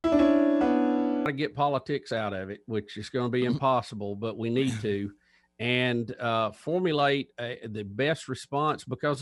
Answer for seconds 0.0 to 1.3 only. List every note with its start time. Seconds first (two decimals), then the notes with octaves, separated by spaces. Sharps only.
0.04 E4
0.12 D4
0.19 C#4 E4
0.61 B3 D4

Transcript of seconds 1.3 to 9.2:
to get politics out of it, which is going to be impossible, but we need to, and uh, formulate a, the best response. Because